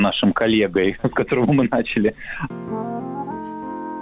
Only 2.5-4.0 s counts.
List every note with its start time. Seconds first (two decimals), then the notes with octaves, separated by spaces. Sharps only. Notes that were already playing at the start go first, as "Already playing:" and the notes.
Already playing: C3 F3 A#3 F4
2.67 C3 A3
2.83 A#3
2.99 F3 A#3 C4 F4
3.15 C#4
3.26 C#4
3.30 A3 D#4
3.62 C4 F4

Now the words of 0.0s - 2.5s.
нашим коллегой, с которого мы начали,